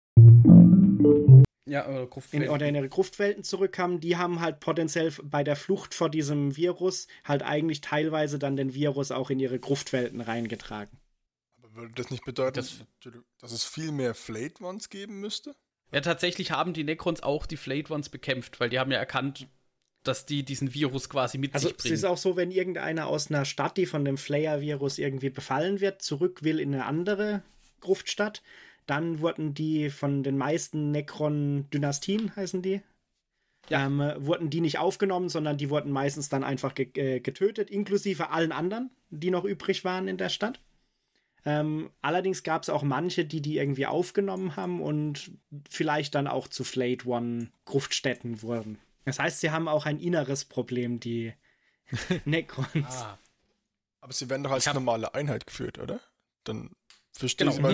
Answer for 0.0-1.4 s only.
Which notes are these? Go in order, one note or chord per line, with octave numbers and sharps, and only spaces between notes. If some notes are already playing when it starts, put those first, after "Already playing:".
A#2
F3 A3 C4 D#4
G3
D4 A4
C3